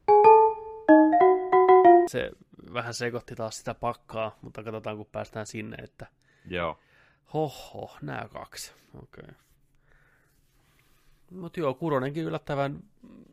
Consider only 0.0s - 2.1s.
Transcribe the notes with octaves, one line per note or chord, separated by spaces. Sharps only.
G#4 G#5
A4 A5
D#4 D#5
F5
F#4 F#5
F#4 F#5
F#4 F#5
F4 F5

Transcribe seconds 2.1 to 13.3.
Se vähän sekoitti taas sitä pakkaa, mutta katsotaan kun päästään sinne, että Joo. Hoho, nämä kaksi. Okei. Okay. Mutta joo, Kuronenkin yllättävän